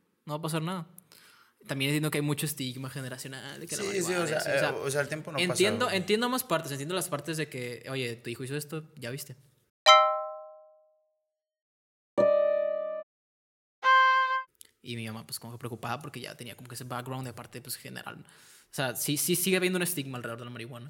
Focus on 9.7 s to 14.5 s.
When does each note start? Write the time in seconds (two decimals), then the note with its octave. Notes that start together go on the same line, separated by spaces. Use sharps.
9.86 D#5 G5 C6 E6 C7
12.18 D5 D#5
13.83 C5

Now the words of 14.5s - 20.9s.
Y mi mamá, pues, como que preocupada porque ya tenía como que ese background de parte, pues, general. O sea, sí, sí sigue habiendo un estigma alrededor de la marihuana.